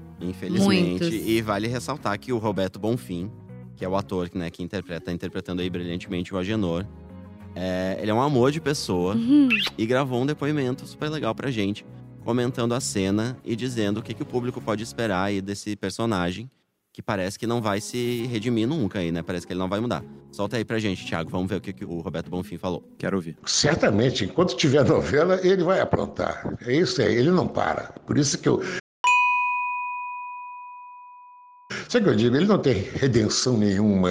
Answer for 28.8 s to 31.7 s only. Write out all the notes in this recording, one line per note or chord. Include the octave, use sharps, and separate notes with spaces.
B5 D#7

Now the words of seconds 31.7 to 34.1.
Sabe o que eu digo? Ele não tem redenção nenhuma.